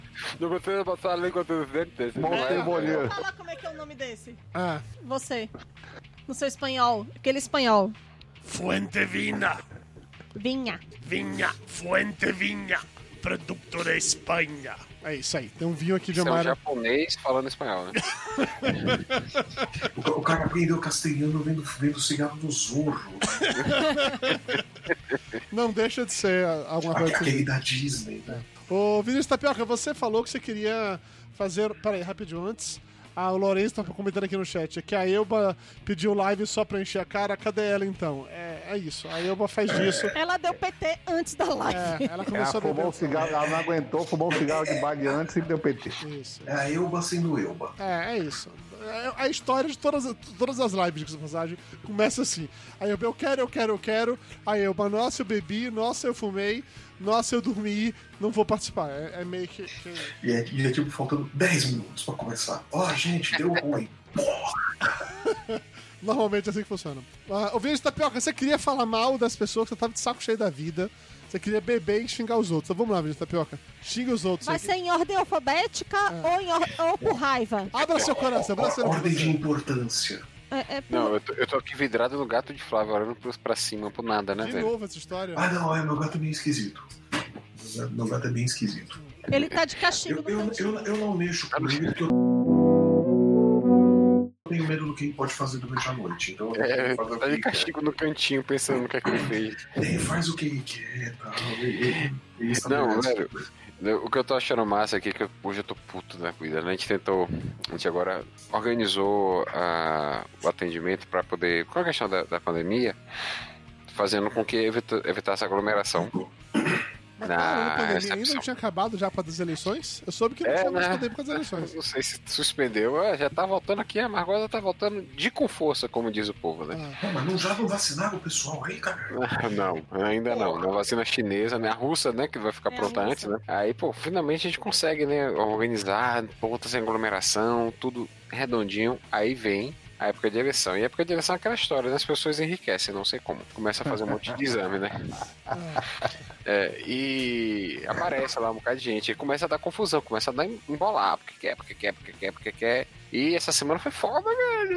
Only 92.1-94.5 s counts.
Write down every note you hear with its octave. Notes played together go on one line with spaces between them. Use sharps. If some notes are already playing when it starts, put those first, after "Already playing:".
Already playing: B2 F#3 B3
G2 E3 B3
B2 F#3 B3 C5
A4
G2 F#3 B3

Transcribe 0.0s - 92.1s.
Não gostei de passar a língua do dente. Montebolheiro. Fala como é que é o nome desse. Ah. Você. No seu espanhol. Aquele espanhol. Fuente Vina, Vinha. Viña, Fuente Viña, producto de Espanha. É isso aí. Tem um vinho aqui de Você é um Amara. japonês falando espanhol, né? O, ca- o cara aprendeu castelhano vendo, vendo o cigarro do Zorro. Não deixa de ser alguma coisa assim. Aquele da Disney, né? Ô, Vinícius Tapioca, você falou que você queria fazer. Peraí, rapidinho antes. Ah, o Lourenço tá comentando aqui no chat que a Elba pediu live só pra encher a cara. Cadê ela então? É, é isso. A Elba faz disso. Ela deu PT antes da live. É, ela Ela começou a beber. fumou um cigarro, ela não aguentou, fumou um cigarro de baile antes e deu PT. Isso. É a Elba sendo Elba. É, é isso. É a história de todas, todas as lives de passagem começa assim. Aí eu, eu quero, eu quero, eu quero. Aí eu, mas nossa, eu bebi, nossa, eu fumei, nossa, eu dormi, não vou participar. É, é meio que. que- E é, e é tipo faltando 10 minutos pra começar. Ó, gente, deu ruim. Normalmente é assim que funciona. Ah, o Vinícius Tapioca, você queria falar mal das pessoas, você tava de saco cheio da vida. Você queria beber e xingar os outros. Então vamos lá, Vinícius Tapioca. Xinga os outros. Vai ser em ordem alfabética ou, em or- ou por raiva? Abra seu coração, abra seu Ordem de importância. É, é por- Não, eu tô, eu tô aqui vidrado no gato de Flávio, olhando pros- pra cima, pro nada, né, De velho? novo essa história. Ah, não, é, meu gato é bem esquisito. Meu gato é bem esquisito. Ele tá de castigo Eu, no eu, eu, eu não mexo com ele porque eu